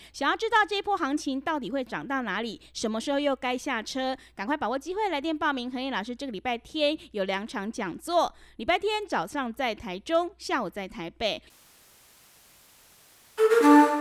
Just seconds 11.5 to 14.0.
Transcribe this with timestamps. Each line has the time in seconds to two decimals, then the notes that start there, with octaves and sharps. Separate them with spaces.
13.38 A4
13.50 A#4
13.62 D4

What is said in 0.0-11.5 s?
想要知道这一波行情到底会涨到哪里，什么时候又该下车？赶快把握机会，来电报名。何燕老师这个礼拜天有两场讲座，礼拜天早上在台中，下午在台北。